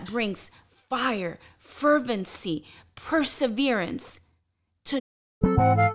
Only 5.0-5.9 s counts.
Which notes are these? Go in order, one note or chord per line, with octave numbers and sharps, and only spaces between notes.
F#3 C4 A4
G#2 E3 C4 F#5
A4 F5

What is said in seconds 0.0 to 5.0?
brings fire, fervency, perseverance to